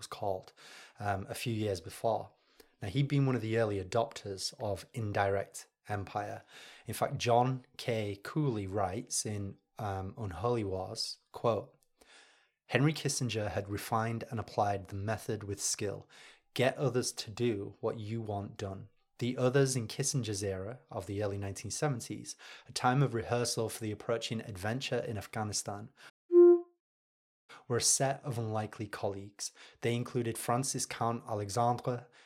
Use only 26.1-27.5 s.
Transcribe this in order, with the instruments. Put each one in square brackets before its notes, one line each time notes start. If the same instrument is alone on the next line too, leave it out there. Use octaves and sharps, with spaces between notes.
[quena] F4